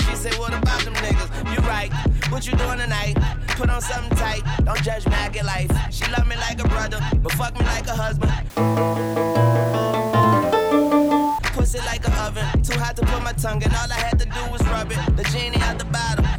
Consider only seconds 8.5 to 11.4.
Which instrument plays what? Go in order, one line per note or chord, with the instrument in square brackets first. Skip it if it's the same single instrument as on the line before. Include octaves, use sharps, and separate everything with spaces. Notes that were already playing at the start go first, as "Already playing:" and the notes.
[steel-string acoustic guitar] A2 [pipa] E3
[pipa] E3
E3
E3
[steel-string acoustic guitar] A#2 [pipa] E4
[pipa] E3
A3
A3
[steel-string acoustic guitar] A#2 [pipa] F4
[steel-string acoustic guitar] A2
[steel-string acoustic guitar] G2 [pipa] G3
[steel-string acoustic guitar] F2
[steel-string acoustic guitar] F2 [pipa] A4
[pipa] D4
D4
D4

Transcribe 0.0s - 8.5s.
She say, what about them niggas? You right. What you doing tonight? Put on something tight. Don't judge me, I get life. She love me like a brother, but fuck me like a husband.